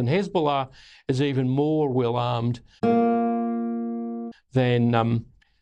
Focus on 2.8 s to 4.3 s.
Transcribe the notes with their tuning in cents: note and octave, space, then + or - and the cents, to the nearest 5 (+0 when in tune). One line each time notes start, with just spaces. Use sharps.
A#3 +0 F4 +0